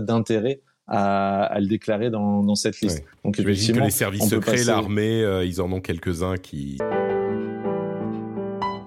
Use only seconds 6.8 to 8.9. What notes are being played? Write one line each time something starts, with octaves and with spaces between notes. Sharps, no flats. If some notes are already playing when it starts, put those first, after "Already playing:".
Already playing: A2 A4 B4 D5
G3 G4 B4
G4 B4
A2
E3 G3
A2
G3
B5